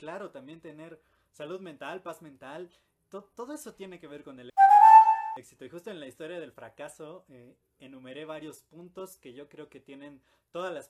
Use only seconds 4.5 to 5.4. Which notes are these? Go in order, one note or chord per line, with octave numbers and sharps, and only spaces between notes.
G5
G#5
A5